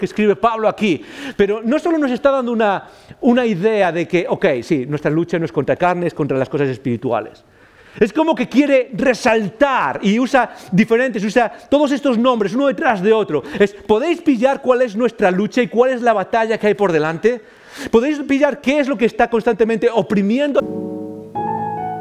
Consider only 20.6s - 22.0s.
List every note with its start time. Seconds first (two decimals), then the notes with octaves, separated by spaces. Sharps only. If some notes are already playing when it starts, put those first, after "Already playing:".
Already playing: G#2 D#3 F#3 A3
21.35 A2 E3 A3 G#5
21.47 A5
21.58 G#5
21.77 F#5